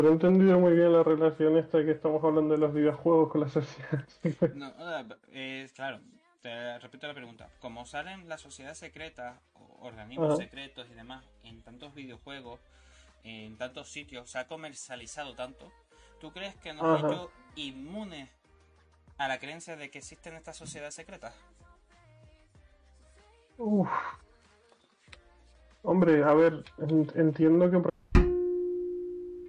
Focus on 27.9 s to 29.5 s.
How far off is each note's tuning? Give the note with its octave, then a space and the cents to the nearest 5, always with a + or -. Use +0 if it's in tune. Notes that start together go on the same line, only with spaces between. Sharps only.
D4 +35 F4 +35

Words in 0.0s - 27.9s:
no he entendido muy bien la relación esta que estamos hablando de los videojuegos con la sociedad. No, eh, claro, te repito la pregunta. Como salen las sociedades secretas, organismos secretos y demás, en tantos videojuegos, en tantos sitios, se ha comercializado tanto, ¿tú crees que nos ha Ajá. hecho inmunes a la creencia de que existen estas sociedades secretas? Uf. Hombre, a ver, en- entiendo que, por